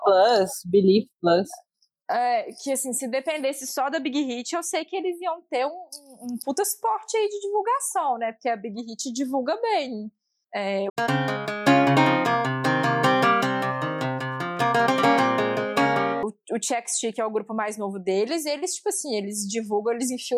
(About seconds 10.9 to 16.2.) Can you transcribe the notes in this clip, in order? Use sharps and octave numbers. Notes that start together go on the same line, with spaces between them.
A#3
C#3 C4
G#3
G#3
C#3 C#4 F4
C#3
C4 D#4
F3
C3 A#3
C3
D#3 C4
C3 A#3
G3 C4
G3 A#3
C3 C4
C3
D#3
C3
C3
F3
C3 A#3
G3 A#3
C4
G3
A#3 C#4
A#2 C4
G#3
G#3
C#3 A#3 C#4
G3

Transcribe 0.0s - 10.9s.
Plus, Believe Plus. É, que, assim, se dependesse só da Big Hit, eu sei que eles iam ter um, um, um puta suporte aí de divulgação, né? Porque a Big Hit divulga bem. É,